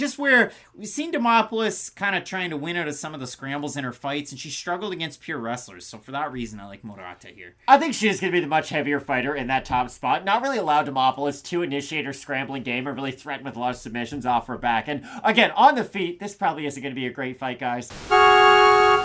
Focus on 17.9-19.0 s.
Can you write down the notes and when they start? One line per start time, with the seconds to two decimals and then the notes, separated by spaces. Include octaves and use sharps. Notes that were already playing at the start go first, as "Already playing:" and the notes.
18.11 F#4 G#4 C#6 F6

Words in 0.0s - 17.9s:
Just where we've seen Demopoulos kind of trying to win out of some of the scrambles in her fights, and she struggled against pure wrestlers. So for that reason, I like Murata here. I think she is going to be the much heavier fighter in that top spot. Not really allowed Demopoulos to initiate her scrambling game or really threaten with a lot of submissions off her back. And again, on the feet, this probably isn't going to be a great fight, guys.